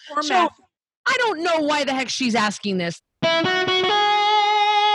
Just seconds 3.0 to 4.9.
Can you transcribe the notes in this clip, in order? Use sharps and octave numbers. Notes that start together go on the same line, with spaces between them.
E4
F#4
F#4
F#4
G#4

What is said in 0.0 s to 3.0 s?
Or So. I don't know why the heck she's asking this.